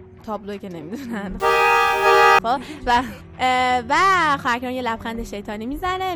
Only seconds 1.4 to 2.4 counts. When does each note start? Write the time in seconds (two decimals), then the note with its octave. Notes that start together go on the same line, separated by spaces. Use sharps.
1.41 G4 A#4 D#5 G#5
2.03 G4 A#4 D#5 G#5